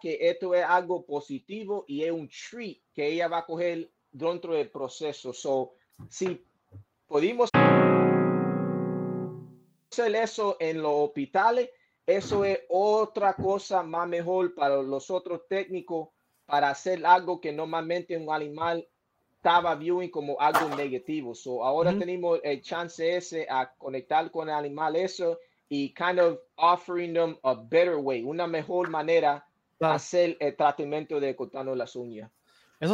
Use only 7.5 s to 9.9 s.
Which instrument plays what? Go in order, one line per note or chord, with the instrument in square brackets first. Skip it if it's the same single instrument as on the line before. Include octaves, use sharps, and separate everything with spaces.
[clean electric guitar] B2 D#3 F#3 G#3 C4 C#4